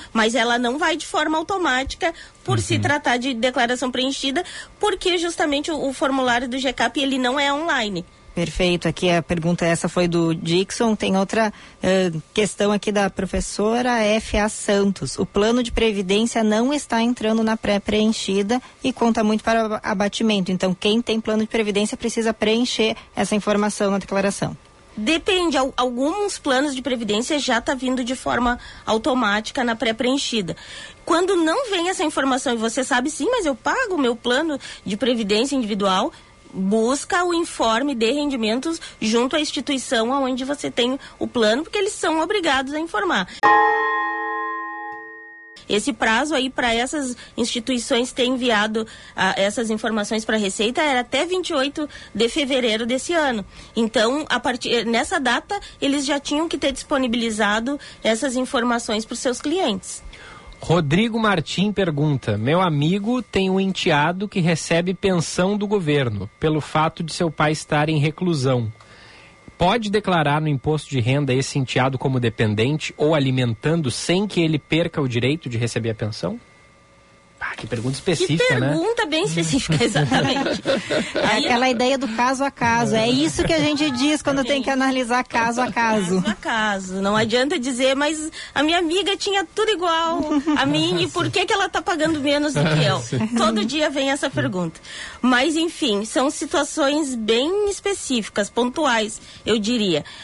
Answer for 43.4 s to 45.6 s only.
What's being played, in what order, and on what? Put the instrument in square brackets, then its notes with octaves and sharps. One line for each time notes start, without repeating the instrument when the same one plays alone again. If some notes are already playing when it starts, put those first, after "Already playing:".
[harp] E4 G#4 A4 [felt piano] G#5 C6 [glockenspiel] A#6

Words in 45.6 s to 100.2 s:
Esse prazo aí para essas instituições ter enviado ah, essas informações para a Receita era até 28 de fevereiro desse ano. Então, a partir nessa data, eles já tinham que ter disponibilizado essas informações para os seus clientes. Rodrigo Martim pergunta: Meu amigo tem um enteado que recebe pensão do governo pelo fato de seu pai estar em reclusão. Pode declarar no imposto de renda esse enteado como dependente ou alimentando sem que ele perca o direito de receber a pensão? Ah, que pergunta específica, que né? pergunta bem específica, exatamente. É aquela ideia do caso a caso. É isso que a gente diz quando tem que analisar caso a caso. Caso a caso. Não adianta dizer, mas a minha amiga tinha tudo igual a mim e por que, que ela está pagando menos do que eu? Todo dia vem essa pergunta. Mas, enfim, são situações bem específicas, pontuais, eu diria.